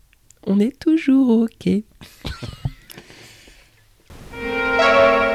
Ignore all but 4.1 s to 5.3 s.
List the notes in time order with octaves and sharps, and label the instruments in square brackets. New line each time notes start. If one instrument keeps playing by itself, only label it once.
[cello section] A3 C4 A#4
[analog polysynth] C#5 E5